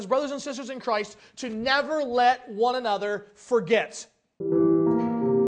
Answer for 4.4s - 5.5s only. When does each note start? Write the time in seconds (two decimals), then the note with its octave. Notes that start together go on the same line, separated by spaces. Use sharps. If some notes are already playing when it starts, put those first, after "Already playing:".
Already playing: E3 G3
4.52 E3
4.86 A#3
5.21 C3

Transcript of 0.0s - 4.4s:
brothers and sisters in Christ to never let one another forget.